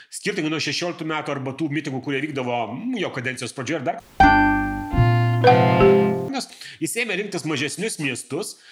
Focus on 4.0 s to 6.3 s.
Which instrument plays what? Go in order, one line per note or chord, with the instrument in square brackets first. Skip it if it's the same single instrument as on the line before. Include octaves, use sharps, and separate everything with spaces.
[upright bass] G1 F4 [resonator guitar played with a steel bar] D4 G5
[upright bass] A#2 C4 [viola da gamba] F4
[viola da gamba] G#2 C3 F3 [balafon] B4 F#5
[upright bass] G#3 [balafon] G4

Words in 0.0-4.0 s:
skirtingai nuo 16 metų arba tų mitingų, kurie vykdavo mm, jo kadencijos pradžioje ir dar